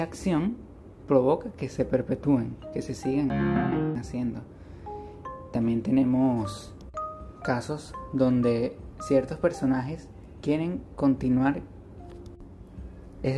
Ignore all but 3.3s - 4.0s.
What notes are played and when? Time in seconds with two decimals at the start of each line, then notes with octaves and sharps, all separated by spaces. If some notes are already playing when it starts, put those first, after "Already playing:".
Already playing: C#2
3.39 F3
3.56 C2
3.72 D#3